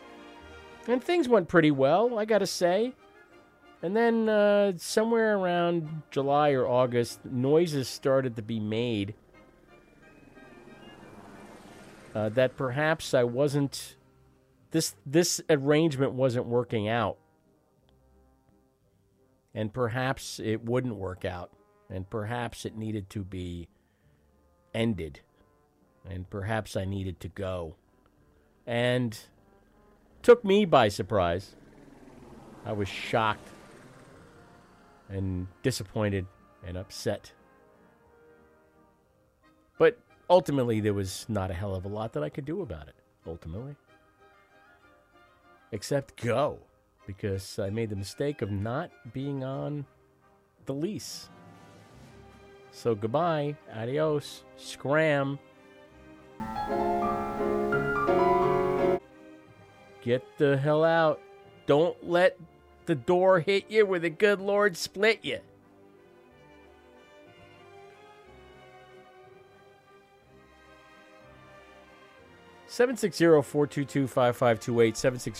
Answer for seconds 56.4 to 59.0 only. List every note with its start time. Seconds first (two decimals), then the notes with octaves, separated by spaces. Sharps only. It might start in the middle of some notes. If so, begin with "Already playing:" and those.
Already playing: A2 A5
56.56 G#5
56.67 G#3 C#4 F4
56.79 A5
57.02 A2 D6
57.37 G#3 C#4 F4
57.72 C#3 F6
57.96 D6
58.07 F#3 C#4 F4
58.19 B5
58.42 C#3 C#6
58.77 F#3 C#4 F4